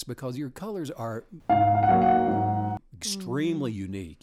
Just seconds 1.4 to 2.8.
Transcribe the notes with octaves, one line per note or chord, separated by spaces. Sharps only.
G#2 F5
F5
F#5
F#3 A#3 F5
F#5
G#2